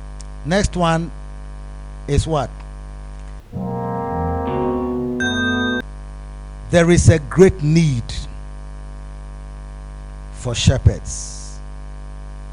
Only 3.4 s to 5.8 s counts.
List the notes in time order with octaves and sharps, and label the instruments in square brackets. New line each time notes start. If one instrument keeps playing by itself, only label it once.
[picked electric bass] F2 B2 F#3 [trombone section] G#3 A#3 C4
[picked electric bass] E2
[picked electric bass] C#2 [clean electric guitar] B2
[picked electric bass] F#1 [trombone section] A3 B3 [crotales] G6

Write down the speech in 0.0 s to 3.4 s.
Next one is what?